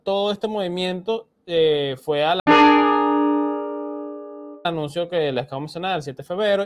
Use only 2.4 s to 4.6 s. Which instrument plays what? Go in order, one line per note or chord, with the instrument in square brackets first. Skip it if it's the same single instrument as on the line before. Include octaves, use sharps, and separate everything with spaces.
[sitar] D4 G#4 A#4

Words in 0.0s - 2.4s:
todo este movimiento eh, fue al